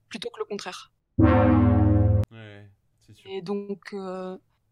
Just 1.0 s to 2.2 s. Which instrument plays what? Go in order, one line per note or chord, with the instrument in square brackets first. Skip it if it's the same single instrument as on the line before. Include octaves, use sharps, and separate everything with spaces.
[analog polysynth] E2 G#2